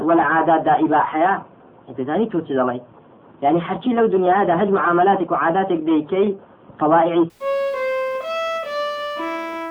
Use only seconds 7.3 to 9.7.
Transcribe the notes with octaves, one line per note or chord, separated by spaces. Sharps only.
C#5
C5
E5
D5
E4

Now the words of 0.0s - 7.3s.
ولا عادات دا أنت ثاني توتي ضلي يعني حكي لو دنيا هذا هج معاملاتك وعاداتك ديكي طبائعي